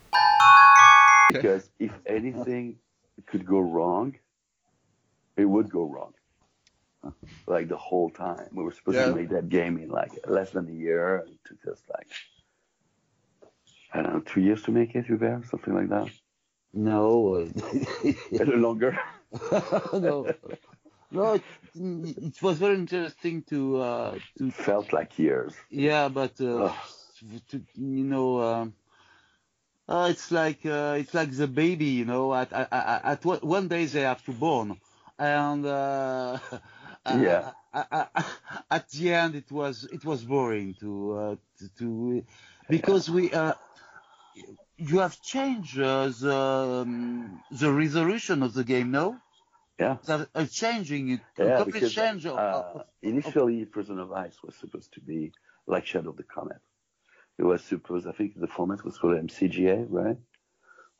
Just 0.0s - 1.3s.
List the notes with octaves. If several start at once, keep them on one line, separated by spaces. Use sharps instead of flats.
G#5 A5 B5 G6 A6
C#6 E6 F#6 D#7
G#6
D6 B6 C#7
C7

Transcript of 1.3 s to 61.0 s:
because if anything could go wrong, it would go wrong. Like the whole time, we were supposed Yeah. to make that game in like less than a year, and it took us like I don't know, two years to make it, Hubert, something like that, no. a little longer. no. No, it, it was very interesting to uh, to felt like years. yeah, but uh, to, you know, um, uh, it's like uh, it's like the baby, you know. At at, at one- day they have to born, and uh, Yeah. uh, uh, uh, at the end it was it was boring to uh, to, to because we uh, you have changed uh, the um, the resolution of the game, no? Yeah. That uh, changing it, Yeah, complete because change of, uh, of- initially Prison of Ice was supposed to be like Shadow of the Comet. It was supposed, I think the format was called MCGA, right? It